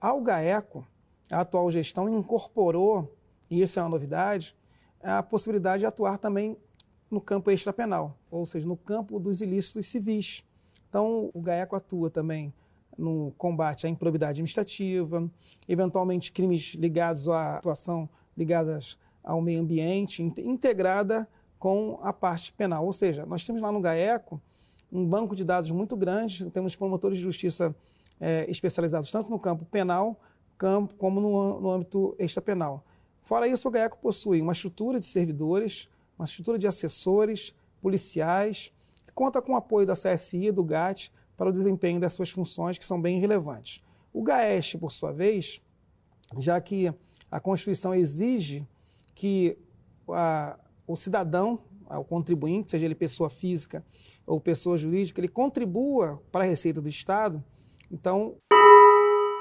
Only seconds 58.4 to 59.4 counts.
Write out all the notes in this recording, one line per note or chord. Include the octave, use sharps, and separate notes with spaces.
G#4 B5 E6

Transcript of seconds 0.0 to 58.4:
ao GAECO, a atual gestão incorporou, e isso é uma novidade, a possibilidade de atuar também no campo extrapenal, ou seja, no campo dos ilícitos civis. Então, o GAECO atua também no combate à improbidade administrativa, eventualmente crimes ligados à atuação ligadas ao meio ambiente, integrada com a parte penal. Ou seja, nós temos lá no GAECO um banco de dados muito grande, temos promotores de justiça é, especializados tanto no campo penal campo, como no, no âmbito extrapenal. Fora isso, o GAECO possui uma estrutura de servidores, uma estrutura de assessores, policiais, conta com o apoio da CSI e do GAT para o desempenho das suas funções, que são bem relevantes. O GAEST, por sua vez, já que a Constituição exige que a, o cidadão, o contribuinte, seja ele pessoa física ou pessoa jurídica, ele contribua para a receita do Estado, então,